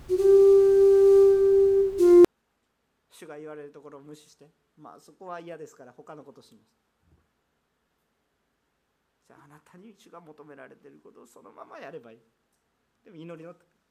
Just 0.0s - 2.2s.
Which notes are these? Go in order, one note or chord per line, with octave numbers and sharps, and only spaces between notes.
F#4
G4
F4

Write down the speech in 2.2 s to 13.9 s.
主が言われるところを無視して。まあそこは嫌ですから他のことします。じゃああなたに主が求められていることをそのままやればいい。でも祈りの